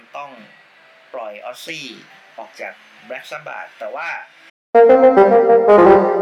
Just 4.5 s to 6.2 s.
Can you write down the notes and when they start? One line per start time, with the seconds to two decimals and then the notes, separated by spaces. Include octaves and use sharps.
4.75 A#3
4.89 C4
5.03 C4
5.17 G3
5.31 A#3
5.49 A#3
5.68 G#3
5.78 F3
5.86 G3